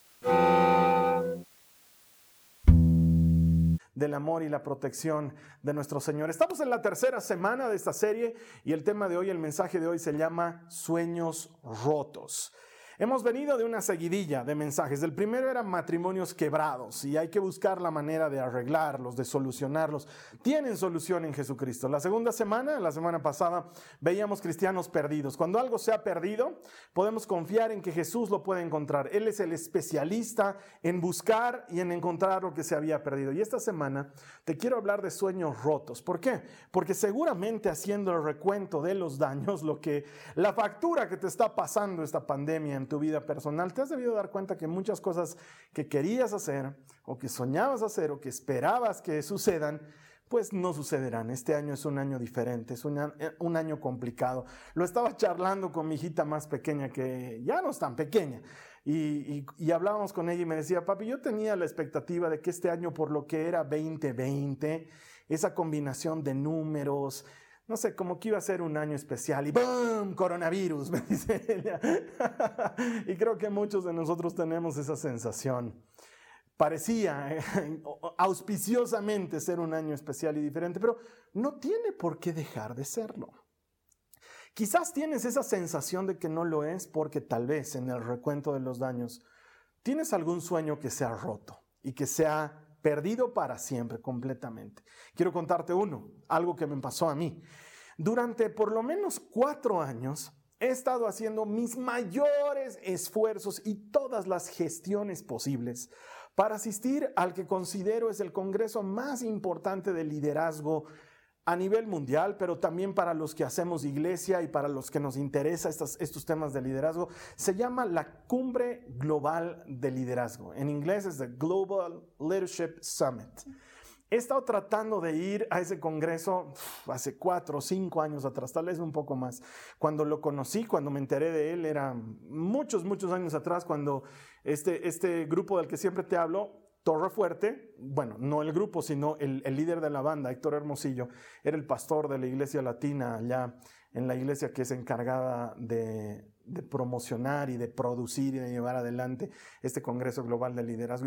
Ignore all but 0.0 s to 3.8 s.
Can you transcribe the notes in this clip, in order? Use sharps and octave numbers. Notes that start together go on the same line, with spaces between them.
F2 F3 F#3 B4 G5 A5 D#6
E2